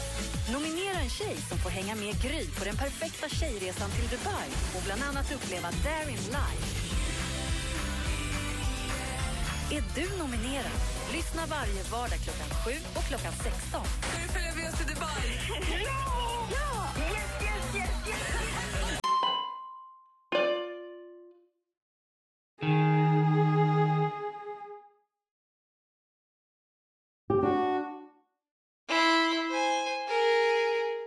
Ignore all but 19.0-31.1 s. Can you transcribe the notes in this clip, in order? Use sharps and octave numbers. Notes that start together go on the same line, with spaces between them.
C6
B5
F4 D5
D#3 G#4
G4
D4 F#4
E4 C6
C5 G#5
G#4 A#4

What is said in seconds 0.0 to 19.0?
Nominera en tjej som får hänga med Gry på den perfekta tjejresan till Dubai och bland annat uppleva Darin live. Är du nominerad? Lyssna varje vardag klockan 7 och klockan 16. Ska du följa med oss till Dubai? Ja! Yes, yes, yes, yes!